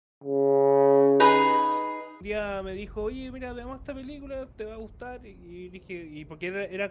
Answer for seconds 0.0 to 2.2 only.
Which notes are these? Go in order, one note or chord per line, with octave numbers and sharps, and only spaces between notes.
C#3
D#4 G#4 B4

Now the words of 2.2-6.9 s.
día me dijo, oye, mira, veamos esta película, te va a gustar. Y dije, y porque era, era